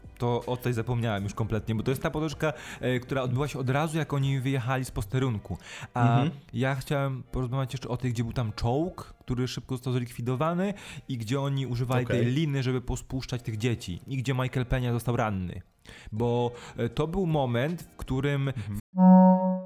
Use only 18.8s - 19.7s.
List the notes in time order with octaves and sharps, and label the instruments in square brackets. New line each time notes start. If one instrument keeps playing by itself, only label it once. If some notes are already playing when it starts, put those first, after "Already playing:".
[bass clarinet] F#3